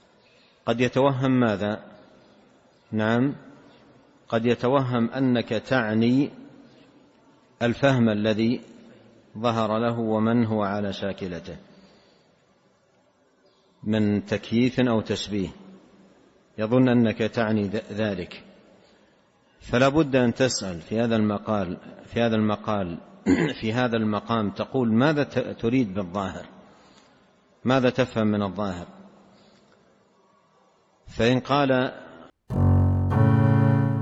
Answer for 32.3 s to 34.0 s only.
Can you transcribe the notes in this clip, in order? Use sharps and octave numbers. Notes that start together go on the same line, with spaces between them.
F#1
A2 C#3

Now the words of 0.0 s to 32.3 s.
قد يتوهم ماذا؟ نعم. قد يتوهم أنك تعني الفهم الذي ظهر له ومن هو على شاكلته من تكييف أو تشبيه. يظن أنك تعني ذلك. فلا بد أن تسأل في هذا المقال في هذا المقال في هذا المقام تقول ماذا تريد بالظاهر؟ ماذا تفهم من الظاهر؟ فإن قال